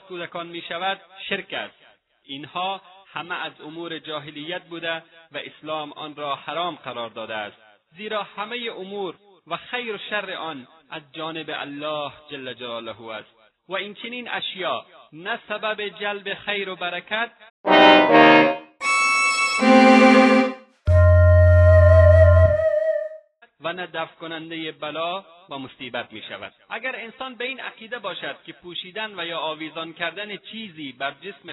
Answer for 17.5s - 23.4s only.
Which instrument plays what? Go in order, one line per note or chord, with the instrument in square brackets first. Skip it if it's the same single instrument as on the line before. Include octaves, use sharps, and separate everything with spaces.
[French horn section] E2 C3 F#3 G3 D#4 B4
D#2 C3 D#3 A#3 D#4 C#5
[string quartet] C#6 E6
A3 B3 C4 G4
[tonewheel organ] F2 [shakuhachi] D#5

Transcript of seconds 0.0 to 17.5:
کودکان می شود شرک است. اینها همه از امور جاهلیت بوده و اسلام آن را حرام قرار داده است. زیرا همه امور و خیر و شر آن از جانب الله جل جلاله است. و این چنین اشیا نه سبب جلب خیر و برکت